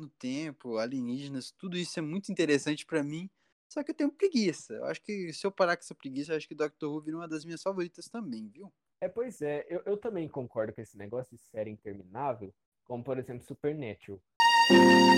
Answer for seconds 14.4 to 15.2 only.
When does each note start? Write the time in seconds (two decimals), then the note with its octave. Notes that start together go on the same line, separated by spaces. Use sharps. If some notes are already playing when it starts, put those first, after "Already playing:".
Already playing: A#5
14.69 A#2 G3 C4 F4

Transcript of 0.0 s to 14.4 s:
no tempo, alienígenas, tudo isso é muito interessante para mim. Só que eu tenho preguiça. Eu acho que se eu parar com essa preguiça, eu acho que Doctor Who vira uma das minhas favoritas também, viu? É, pois é. Eu, eu também concordo com esse negócio de série interminável, como, por exemplo, Supernatural.